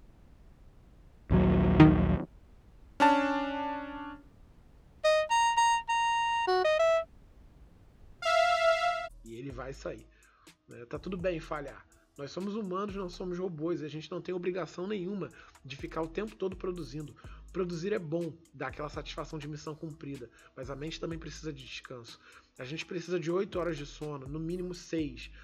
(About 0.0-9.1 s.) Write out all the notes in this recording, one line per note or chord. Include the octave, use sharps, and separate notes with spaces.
A#1 D#2 F#3
D#3
C#4 D4 A5
D#5
A#5
A#5
A#5
F#4
D#5
E5
E5 F5